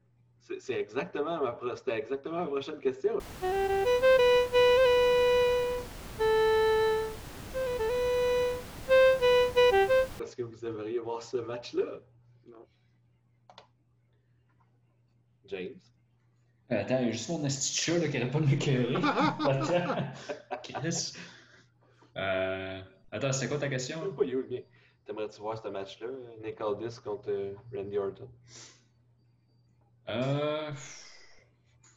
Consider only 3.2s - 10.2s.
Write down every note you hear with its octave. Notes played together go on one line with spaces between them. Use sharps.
F#4
G4
G4
B4
C5
B4
B4
C5
B4
A4
C5
B4
A4
B4
C5
B4
B4
G4
C5